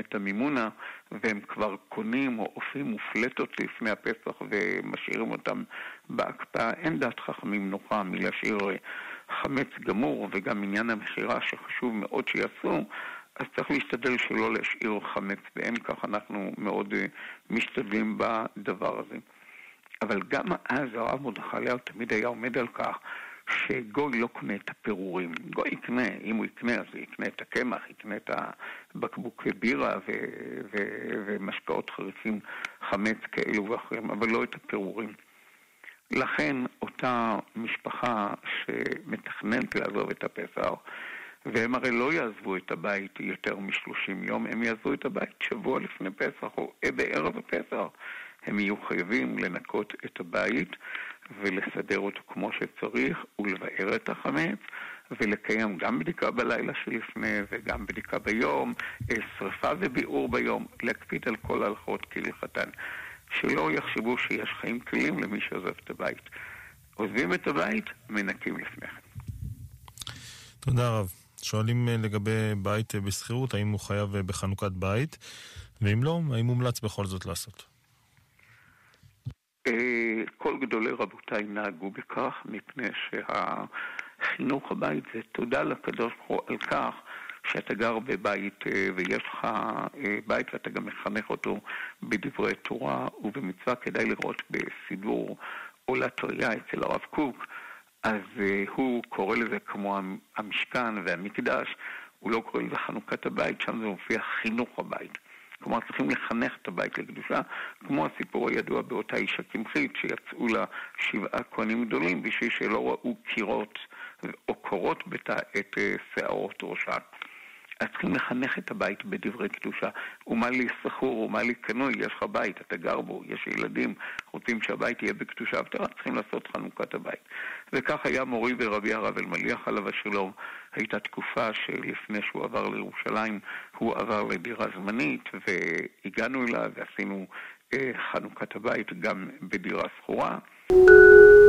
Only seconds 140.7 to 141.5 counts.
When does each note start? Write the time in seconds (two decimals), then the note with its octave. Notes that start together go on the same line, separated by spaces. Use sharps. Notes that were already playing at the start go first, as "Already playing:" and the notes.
Already playing: F#4
140.87 G#4 F#6
141.12 G#4